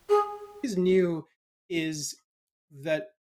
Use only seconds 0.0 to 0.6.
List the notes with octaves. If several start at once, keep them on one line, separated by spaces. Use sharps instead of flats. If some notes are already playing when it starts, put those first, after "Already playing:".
G#4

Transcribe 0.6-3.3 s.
is new is that